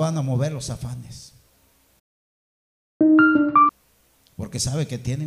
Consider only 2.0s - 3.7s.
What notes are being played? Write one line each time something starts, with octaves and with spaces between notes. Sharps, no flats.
D#4
F6
D4
D6